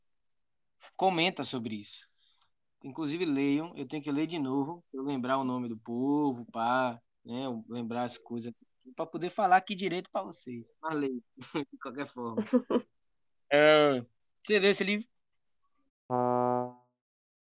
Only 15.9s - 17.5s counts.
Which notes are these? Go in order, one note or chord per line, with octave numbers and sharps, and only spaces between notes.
B2